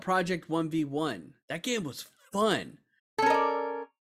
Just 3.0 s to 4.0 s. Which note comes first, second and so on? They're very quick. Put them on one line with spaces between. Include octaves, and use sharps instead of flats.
A4 C#4 A#4 D#5 D5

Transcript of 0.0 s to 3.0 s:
Project 1v1. That game was fun.